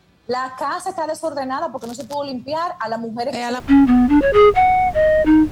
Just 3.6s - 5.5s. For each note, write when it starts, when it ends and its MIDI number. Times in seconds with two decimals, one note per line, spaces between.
3.68 3.84 61
3.87 4.08 59
4.09 4.21 62
4.22 4.31 73
4.33 4.49 68
4.55 4.88 78
4.94 5.24 75
5.26 5.42 63